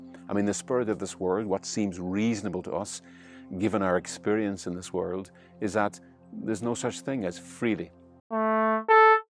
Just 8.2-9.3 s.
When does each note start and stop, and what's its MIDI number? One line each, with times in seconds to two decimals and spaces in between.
8.32 8.79 57
8.89 9.14 69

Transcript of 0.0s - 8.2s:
I mean, the spirit of this world, what seems reasonable to us, given our experience in this world, is that there's no such thing as freely.